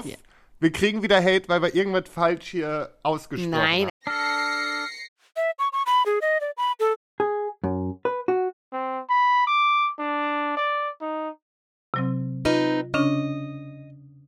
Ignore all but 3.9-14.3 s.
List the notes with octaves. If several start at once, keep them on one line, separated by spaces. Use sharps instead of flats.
D4 A4 F6 A#6 C7 C#7
E5
C#6
C#6
B5
G#4
D#5
D5
B5
A4
G#4
F#2
B4
F#4
C4
B5
D6
D4
D5
D#4
C3 F#3 C4
C4 D#4 F4 B4 D#5
C#3 C#4 D4 D#5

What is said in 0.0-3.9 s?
Ja. Wir kriegen wieder Hate, weil wir irgendwas falsch hier ausgesprochen Nein, haben.